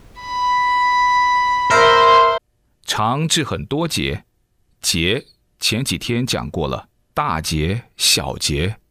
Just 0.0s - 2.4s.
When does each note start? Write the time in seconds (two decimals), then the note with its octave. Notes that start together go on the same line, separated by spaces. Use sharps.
0.21 B5
1.71 A#4 C5 E5